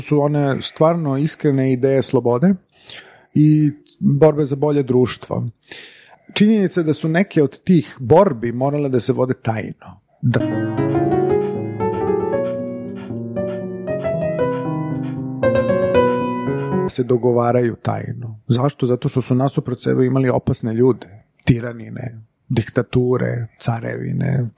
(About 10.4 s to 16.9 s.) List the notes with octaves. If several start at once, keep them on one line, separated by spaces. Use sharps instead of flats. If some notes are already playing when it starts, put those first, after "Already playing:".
Already playing: A2 C3 D#4
A2
C#3 E4
F4
G3
F#4
G3 G#4
A2
F#3 A4
A4
G4
F#3 G#4
A4
B2 C#5
B2
G3
A#2
F#3 D5
F#3
C#3 D#5
E5
E3
D#5
C3 B4
D#3
C3
C3
A#2 C5
C5
F#3 C#5
C#5
B2 B4
B2
C#3
F#3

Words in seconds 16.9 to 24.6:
se dogovaraju tajno. Zašto? Zato što su nasuprot sebe imali opasne ljude, tiranine, diktature, carevine,